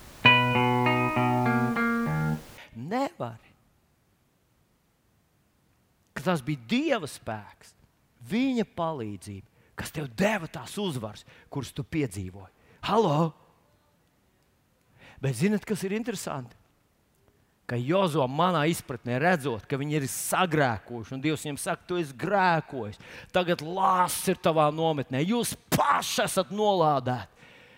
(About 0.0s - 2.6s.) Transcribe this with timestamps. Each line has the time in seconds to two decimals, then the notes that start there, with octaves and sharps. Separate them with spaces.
0.25 B2 B4
0.55 B2
0.86 D#4
1.16 B2
1.46 A#3
1.76 A#3
2.06 D#2